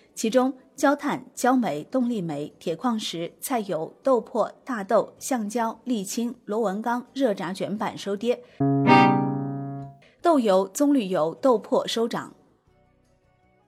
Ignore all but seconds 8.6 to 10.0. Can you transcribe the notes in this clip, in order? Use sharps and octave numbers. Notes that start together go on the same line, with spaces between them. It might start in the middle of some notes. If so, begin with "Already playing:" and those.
Already playing: C#3
B2 G3 B3 D#4 G4